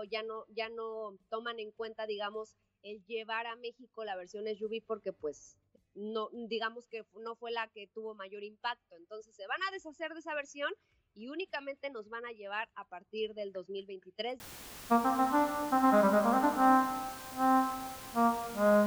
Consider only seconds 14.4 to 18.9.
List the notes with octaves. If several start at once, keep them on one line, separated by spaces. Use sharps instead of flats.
A#3
C4
C4
D4
C4
C4
G#3
G3
G#3
A#3
C4
D4
C4
C4
A#3
G#3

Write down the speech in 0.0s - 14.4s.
ya no, ya no toman en cuenta, digamos, el llevar a México la versión SUV porque pues no, digamos que no fue la que tuvo mayor impacto. Entonces se van a deshacer de esa versión y únicamente nos van a llevar a partir del 2023,